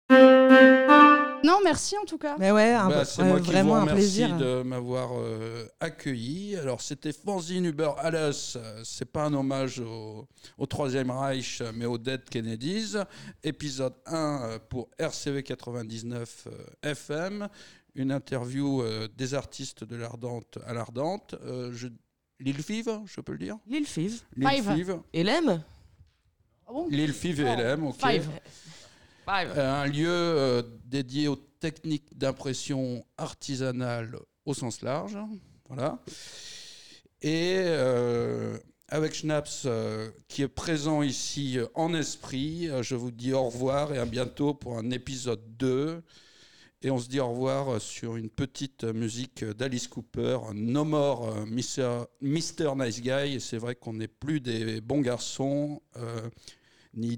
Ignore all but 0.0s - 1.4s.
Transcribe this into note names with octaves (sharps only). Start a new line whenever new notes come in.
C4
C4
D4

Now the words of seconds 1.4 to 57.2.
non, merci en tout cas. Mais ouais, un- Bah, c'est moi qui vraiment vous un remercie plaisir. de m'avoir euh, accueilli. Alors, c'était Fanzine Uber Alles. C'est pas un hommage au, au Troisième Reich, mais aux Dead Kennedys. Épisode 1 euh, pour RCV 99 euh, FM. Une interview euh, des artistes de l'Ardente à l'Ardente. Euh, je- L'île Vive, je peux le dire Lille Five. L'île Five. Hélène Ah bon? L'île Vive et LM, ok. Five. Five. Euh, un lieu euh, dédié aux techniques d'impression artisanale au sens large. Voilà. Et euh, avec Schnaps, euh, qui est présent ici euh, en esprit, euh, je vous dis au revoir et à bientôt pour un épisode 2. Et on se dit au revoir euh, sur une petite euh, musique d'Alice Cooper, No More euh, Mr. Mr. Nice Guy. C'est vrai qu'on n'est plus des bons garçons, ni